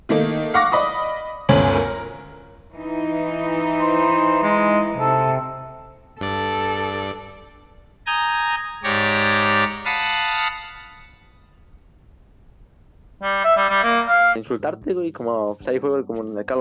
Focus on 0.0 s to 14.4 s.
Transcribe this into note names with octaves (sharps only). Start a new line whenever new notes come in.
D#3 A3 A#3 D#4
F5 F#5 C#6 D6 A#6
D5 D#5 B5 D6 D#6
G1 D2 C#4 C#5 G#5 F#7
A#4
E3 D#4
C5
G#3
C3 A4
G2 A4 D5
G#5 A#5 D#6 G6
G#2 G4 C#5 D5 A#6
F5 F#5 A5 B5 D#6
G3
E5
G3
G3
A#3
F5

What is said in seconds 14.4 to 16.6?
insultarte, güey, como pues, hay juegos como en el Call